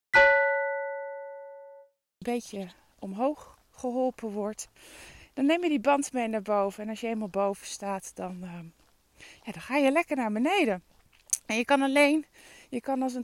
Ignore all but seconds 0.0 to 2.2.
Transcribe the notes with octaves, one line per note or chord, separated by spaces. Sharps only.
C#5 A5 F#6 B6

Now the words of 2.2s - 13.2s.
beetje omhoog geholpen wordt. Dan neem je die band mee naar boven. En als je eenmaal boven staat, dan, ja, dan ga je lekker naar beneden. En je kan alleen, je kan als een